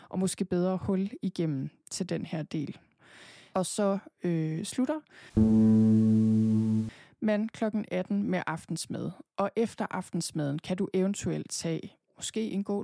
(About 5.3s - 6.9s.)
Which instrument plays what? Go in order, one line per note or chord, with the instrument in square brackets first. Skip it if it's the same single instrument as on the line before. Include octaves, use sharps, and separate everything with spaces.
[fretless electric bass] A2